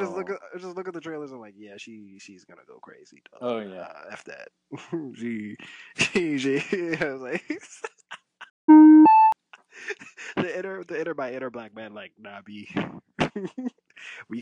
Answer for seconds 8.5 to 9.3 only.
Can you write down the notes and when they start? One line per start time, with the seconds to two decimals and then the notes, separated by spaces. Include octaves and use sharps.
8.68 D#4
9.06 A5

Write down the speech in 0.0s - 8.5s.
just look Oh. at I just look at the trailers. I'm like, yeah, she she's gonna go crazy. dog. Oh, yeah. uh, f that. she she she. I was like,